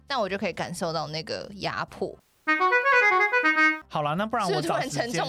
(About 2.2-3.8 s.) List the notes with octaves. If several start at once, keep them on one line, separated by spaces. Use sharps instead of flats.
D#4
F#4
B4
C#5
B4
G#4
F#4
G#4
B4
D#4
D#4